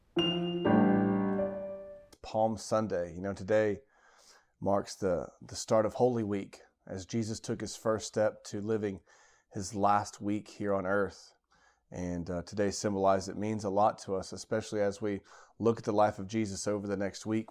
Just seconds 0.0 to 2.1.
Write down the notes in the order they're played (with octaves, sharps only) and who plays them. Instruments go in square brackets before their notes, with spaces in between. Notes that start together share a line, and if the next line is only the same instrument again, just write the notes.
[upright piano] F3 F7
A1 G3 D4 G4
D5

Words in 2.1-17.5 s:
Palm Sunday. You know, today marks the, the start of Holy Week as Jesus took his first step to living his last week here on earth. And uh, today symbolized it means a lot to us, especially as we look at the life of Jesus over the next week,